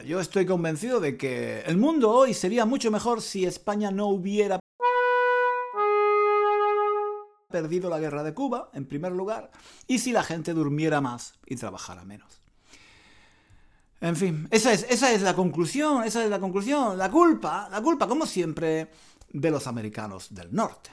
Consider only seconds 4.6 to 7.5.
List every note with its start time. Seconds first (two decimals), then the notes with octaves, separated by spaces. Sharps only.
4.83 B4
5.76 G#4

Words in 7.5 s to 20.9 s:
perdido la guerra de Cuba, en primer lugar, y si la gente durmiera más y trabajara menos. En fin, esa es, esa es la conclusión, esa es la conclusión. La culpa, la culpa, como siempre, de los americanos del norte.